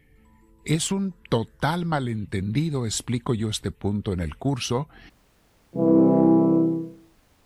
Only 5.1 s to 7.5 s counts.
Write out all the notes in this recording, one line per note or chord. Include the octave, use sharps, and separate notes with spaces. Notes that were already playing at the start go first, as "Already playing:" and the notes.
C2 E3